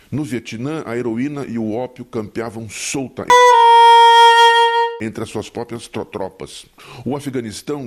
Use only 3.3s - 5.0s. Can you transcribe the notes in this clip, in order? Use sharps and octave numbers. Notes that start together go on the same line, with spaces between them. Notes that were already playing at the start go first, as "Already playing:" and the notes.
Already playing: B4
A#4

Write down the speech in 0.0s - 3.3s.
No Vietnã, a heroína e o ópio campeavam solta